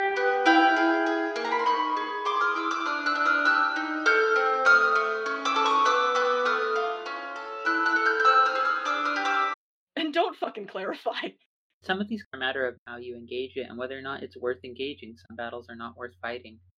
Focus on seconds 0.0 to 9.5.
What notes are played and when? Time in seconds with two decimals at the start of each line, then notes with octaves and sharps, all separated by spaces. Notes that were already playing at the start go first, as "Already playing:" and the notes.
Already playing: G4
0.16 B3
0.46 E4 F5 G5
0.76 G#4
1.06 G#4
1.36 A#3
1.45 A#5
1.52 B5
1.59 C6
1.66 D#4 B5 C#6
1.97 G#4
2.25 G#4 C6 D6
2.41 D#6 F6
2.55 E4 D6 E6
2.71 D6 E6
2.85 D4 D#6 F6
3.06 E6 F#6
3.15 D4
3.25 D#6 F6
3.45 G4 E6 F#6
3.76 D#4
4.06 A4 F6 G6
4.36 C4
4.65 A3 D#6 F6
4.95 A3
5.26 C#4
5.45 D6 E6
5.56 A4
5.66 C#6 D#6
5.85 B3 D6 E6
6.15 B3 D6 E6
6.45 A3 D#6 F6
6.76 F4
7.06 C#4
7.36 A4
7.65 E4 E6 F#6
7.86 E6 F#6
7.96 A4
8.05 F6 G6
8.20 G6
8.25 C4 E6 F#6
8.46 D#6 F6
8.55 G#4
8.65 D#6 F6
8.85 D4 D6 E6
9.05 D#6 F6
9.16 G4
9.25 D6 E6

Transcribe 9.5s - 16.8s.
and don't fucking clarify. Some of these are a matter of how you engage it and whether or not it's worth engaging. Some battles are not worth fighting.